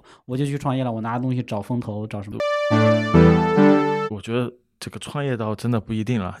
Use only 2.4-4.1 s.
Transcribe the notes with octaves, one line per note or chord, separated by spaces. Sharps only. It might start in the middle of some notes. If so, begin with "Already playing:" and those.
Already playing: D5
A2 A3 D4 D5
E2 E3 G3 B3 A4
D3 G3 D4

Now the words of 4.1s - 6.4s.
我觉得这个创业倒真的不一定了。